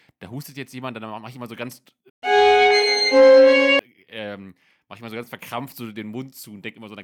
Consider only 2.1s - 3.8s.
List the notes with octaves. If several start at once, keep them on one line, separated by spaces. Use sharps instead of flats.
G#4 F#5
C7
C#4 C5
C#5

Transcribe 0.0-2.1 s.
da hustet jetzt jemand, dann mache ich immer so ganz,